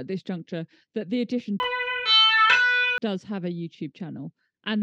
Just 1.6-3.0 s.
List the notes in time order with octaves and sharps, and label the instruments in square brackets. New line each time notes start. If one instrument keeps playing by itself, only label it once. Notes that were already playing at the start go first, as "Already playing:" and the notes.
Already playing: [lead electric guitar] B4
A4
B4